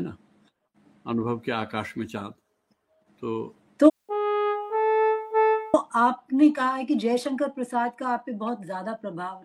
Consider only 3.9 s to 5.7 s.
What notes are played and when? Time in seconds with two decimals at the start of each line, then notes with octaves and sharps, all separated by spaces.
4.11 G#4
4.72 A4
5.33 A4